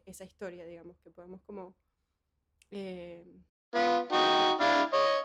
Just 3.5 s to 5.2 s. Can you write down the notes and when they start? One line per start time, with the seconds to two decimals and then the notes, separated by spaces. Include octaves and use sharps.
3.75 B3 F4
4.12 D#4 F#4 G5
4.60 D4 E4 F5
4.93 C#5 D#5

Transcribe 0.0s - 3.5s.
esa historia, digamos, que podemos como eh,